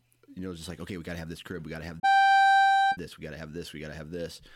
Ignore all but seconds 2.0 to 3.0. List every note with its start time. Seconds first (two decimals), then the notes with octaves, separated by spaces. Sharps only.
2.04 G5